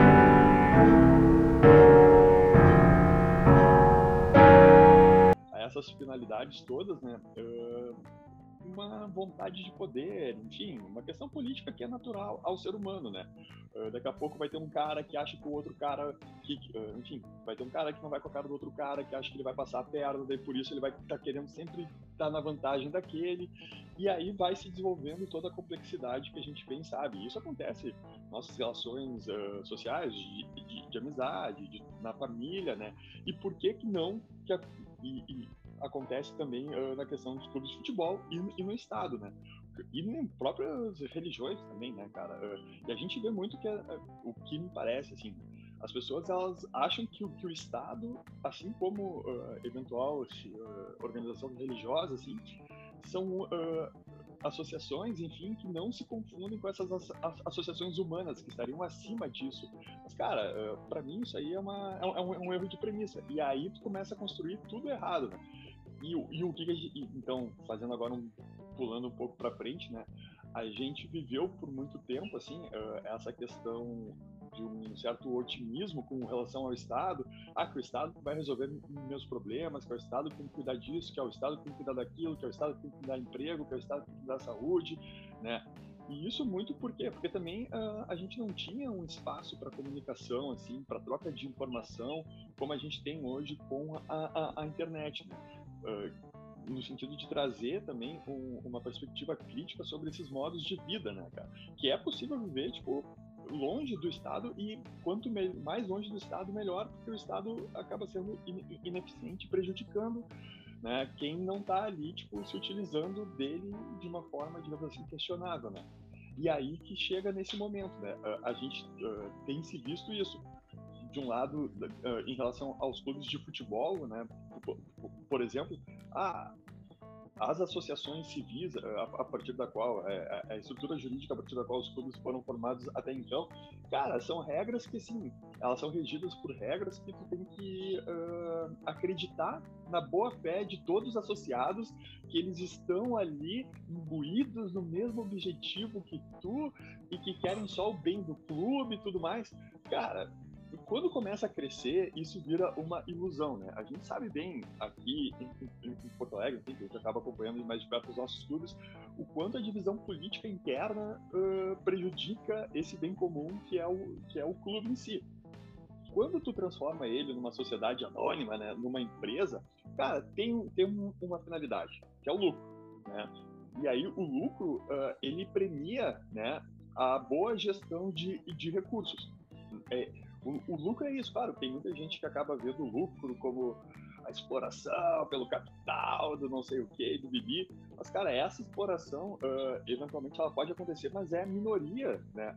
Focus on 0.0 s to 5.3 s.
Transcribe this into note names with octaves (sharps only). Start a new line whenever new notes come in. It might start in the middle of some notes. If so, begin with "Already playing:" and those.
Already playing: F#2 D3 G3 B3
C2 C3 E3 A3
F#2 D3 F#3 A#3
F#1 F2 D3
F1 D#2 C#3 F#3
F#2 D#3 F#3 A#3 C#4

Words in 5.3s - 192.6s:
a essas finalidades todas, né? Uh, uma vontade de poder, enfim, uma questão política que é natural ao ser humano, né? Uh, daqui a pouco vai ter um cara que acha que o outro cara, que, uh, enfim, vai ter um cara que não vai com a cara do outro cara, que acha que ele vai passar a perna, daí por isso ele vai estar tá querendo sempre estar tá na vantagem daquele, e aí vai se desenvolvendo toda a complexidade que a gente bem sabe. Isso acontece nas nossas relações uh, sociais, de, de, de amizade, de, na família, né? E por que que não que a, e, e acontece também uh, na questão dos clubes de futebol e, e, no estado, né? E em próprias religiões também, né, cara? Uh, e a gente vê muito que uh, o que me parece, assim, as pessoas elas acham que, que o Estado, assim como eventual organização religiosa, assim, são associações, enfim, que não se confundem com essas associações humanas que estariam acima disso. Mas, cara, uh, para mim isso aí é, uma, é, um, é um, erro de premissa. E aí tu começa a construir tudo errado, né? E, e o que, que gente, então, fazendo agora um pulando um pouco para frente, né? A gente viveu por muito tempo assim uh, essa questão de um certo otimismo com relação ao Estado, ah, que o Estado vai resolver meus problemas, que o Estado tem que cuidar disso, que o Estado tem que cuidar daquilo, que o Estado tem que dar emprego, que o Estado tem que dar saúde, né? E isso muito por quê? Porque também uh, a gente não tinha um espaço para comunicação, assim, para troca de informação, como a gente tem hoje com a, a, a internet, né? No sentido de trazer também um, uma perspectiva crítica sobre esses modos de vida, né, cara? Que é possível viver, tipo, longe do Estado e quanto mais longe do Estado, melhor, porque o Estado acaba sendo ineficiente, prejudicando né, quem não está ali, tipo, se utilizando dele de uma forma, digamos assim, questionável, né? E aí que chega nesse momento, né? A, gente uh, tem se visto isso de um lado uh, em relação aos clubes de futebol, né? Por, por exemplo, ah, as associações civis, a, a partir da qual, a, é, é, a, estrutura jurídica a partir da qual os clubes foram formados até então, cara, são regras que, sim, elas são regidas por regras que tu tem que uh, acreditar na boa fé de todos os associados, que eles estão ali imbuídos no mesmo objetivo que tu e que querem só o bem do clube e tudo mais. Cara, e quando começa a crescer, isso vira uma ilusão, né? A gente sabe bem aqui em, em, em Porto Alegre, que a gente acaba acompanhando mais de perto os nossos clubes, o quanto a divisão política interna uh, prejudica esse bem comum que é, o, que é o clube em si. Quando tu transforma ele numa sociedade anônima, né, numa empresa, cara, tem, tem uma finalidade, que é o lucro, né? E aí o lucro, uh, ele premia, né, a boa gestão de, de recursos. É, o, o, lucro é isso, claro, tem muita gente que acaba vendo o lucro como a exploração pelo capital, do não sei o que, do bibi, mas, cara, essa exploração, uh, eventualmente, ela pode acontecer, mas é a minoria, né?